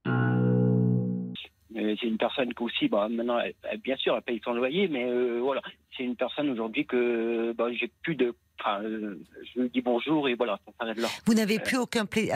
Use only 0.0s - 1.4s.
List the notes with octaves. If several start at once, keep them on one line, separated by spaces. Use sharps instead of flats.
B1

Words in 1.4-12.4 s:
C'est une personne qui aussi, bah, maintenant, elle- elle- bien sûr, elle paye son loyer, mais euh, voilà, c'est une personne aujourd'hui que bah, j'ai plus de. Enfin, euh, je lui dis bonjour et voilà, ça s'arrête là. Vous n'avez plus aucun plaisir.